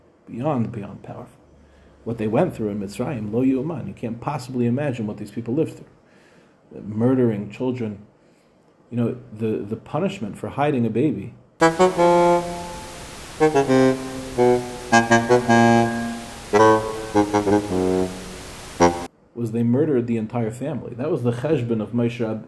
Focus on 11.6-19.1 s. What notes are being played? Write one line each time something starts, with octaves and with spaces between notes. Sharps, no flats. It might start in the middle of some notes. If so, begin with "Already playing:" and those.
E3
F#3
F3
D#3
C#3
C3
B2
A#2
A#2
B2
A#2
G#2
A2
G#2
G#2
G2
G#2
F#2
F2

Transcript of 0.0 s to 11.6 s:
beyond beyond powerful. What they went through in Mitzrayim, lo yuman, you can't possibly imagine what these people lived through. Murdering children, you know, the, the punishment for hiding a baby